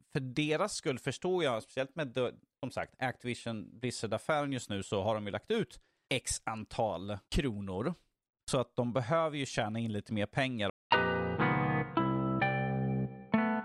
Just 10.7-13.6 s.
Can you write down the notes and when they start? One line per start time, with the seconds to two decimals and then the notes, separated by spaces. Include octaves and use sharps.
10.92 F2 A#2 G4 B4 D#5 A#5
11.38 C#2 A#2 D#3 F3 A#3 B3
11.97 C2 E4
12.41 C2 D5 G5
13.34 A3 B3